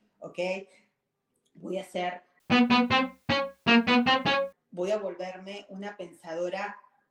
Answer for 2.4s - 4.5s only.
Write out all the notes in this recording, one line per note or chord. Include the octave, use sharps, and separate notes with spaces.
B3
B3
C4
C#4
A#3
B3
C4
C#4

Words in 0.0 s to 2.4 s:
¿ok? Voy a ser,